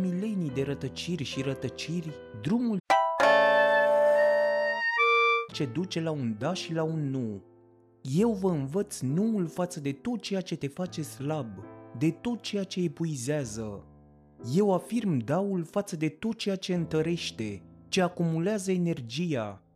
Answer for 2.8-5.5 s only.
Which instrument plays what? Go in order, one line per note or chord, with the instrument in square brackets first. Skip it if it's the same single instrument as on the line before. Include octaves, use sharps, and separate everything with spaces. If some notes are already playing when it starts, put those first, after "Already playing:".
[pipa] E5 G5 B5
[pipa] C#3 A3 [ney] D5 [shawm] A5
[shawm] A#5
[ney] A#4 [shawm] D6